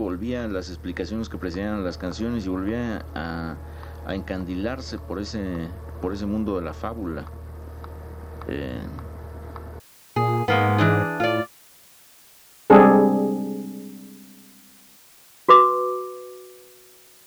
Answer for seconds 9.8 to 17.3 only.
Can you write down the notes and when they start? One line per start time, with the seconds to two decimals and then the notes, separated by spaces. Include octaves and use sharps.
10.16 A#2 G#4
10.48 G#2 G#3 A#3 B3
10.78 E3 D4 G#4
11.20 A2 F4 D5
12.70 G3 G#3 C4 D4 G#4 A4
15.49 F#4 B4 D6